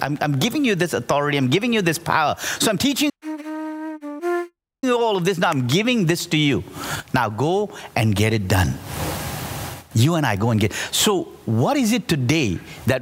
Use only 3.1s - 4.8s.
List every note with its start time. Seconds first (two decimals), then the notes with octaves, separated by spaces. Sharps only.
3.24 D#4
3.38 D4
3.43 D#4
4.01 D4
4.21 F4